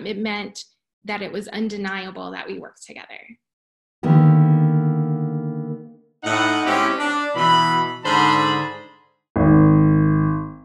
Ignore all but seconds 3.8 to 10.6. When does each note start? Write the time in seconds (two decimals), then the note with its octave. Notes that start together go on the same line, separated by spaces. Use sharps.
4.03 D3 D#3 A#3 B3 G4
6.24 A2 D#4 F#5
6.65 G#3 C4 C#4 E4 G4
6.98 D4
7.35 B2 E3 B5
8.04 G#2 D3 G#4 C5 A5 B5
9.36 G#1